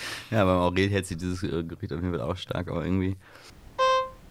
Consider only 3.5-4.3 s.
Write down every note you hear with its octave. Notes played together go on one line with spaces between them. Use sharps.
C5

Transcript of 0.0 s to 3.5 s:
Ja, beim Aurel hält sich dieses äh, Gerücht auf jeden Fall auch stark, aber irgendwie